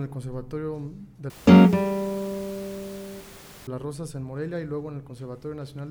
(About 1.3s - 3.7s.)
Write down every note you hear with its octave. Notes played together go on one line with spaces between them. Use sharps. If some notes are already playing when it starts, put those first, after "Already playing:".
F#3 G#3 A#3 C#4
G3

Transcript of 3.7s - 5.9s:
las Rosas en Morelia y luego en el Conservatorio Nacional